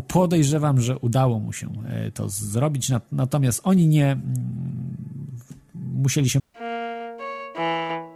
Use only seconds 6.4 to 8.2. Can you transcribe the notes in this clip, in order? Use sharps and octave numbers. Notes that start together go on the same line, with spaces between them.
A#3
C#5
E3